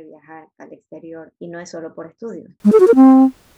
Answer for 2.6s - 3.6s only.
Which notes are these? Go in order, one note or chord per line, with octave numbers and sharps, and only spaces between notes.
G#3
A4
F#4
A#4
C4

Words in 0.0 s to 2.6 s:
viajar al exterior y no es solo por estudios.